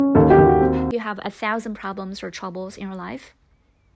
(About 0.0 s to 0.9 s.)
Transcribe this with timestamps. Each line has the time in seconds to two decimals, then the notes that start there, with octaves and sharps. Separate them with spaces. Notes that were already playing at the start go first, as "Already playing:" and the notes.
Already playing: C#4
0.15 D#2 A4
0.30 G4
0.38 D#2
0.46 F#4
0.61 C4